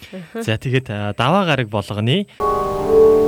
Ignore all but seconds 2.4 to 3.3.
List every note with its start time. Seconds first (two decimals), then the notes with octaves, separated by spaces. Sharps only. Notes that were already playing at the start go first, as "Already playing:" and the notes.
Already playing: G#2 D#3 G3 C4 F#4 G#4
2.78 D3 F#3 A3